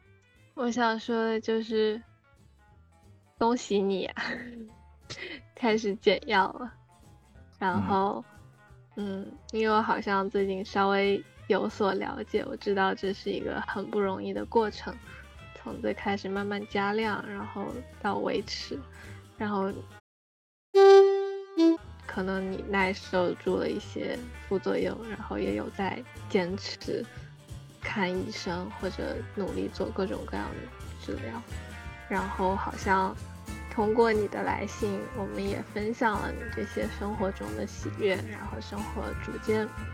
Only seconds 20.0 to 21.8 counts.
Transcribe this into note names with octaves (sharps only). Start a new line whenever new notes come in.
G4
E4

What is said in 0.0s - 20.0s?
我想说的就是，恭喜你啊，开始减药了。然后，嗯，因为我好像最近稍微有所了解，我知道这是一个很不容易的过程，从最开始慢慢加量，然后到维持。然后，